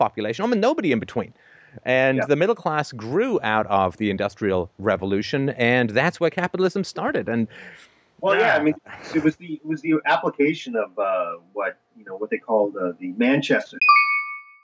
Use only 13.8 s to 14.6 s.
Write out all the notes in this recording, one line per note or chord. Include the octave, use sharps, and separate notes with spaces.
D#7
D6
C#7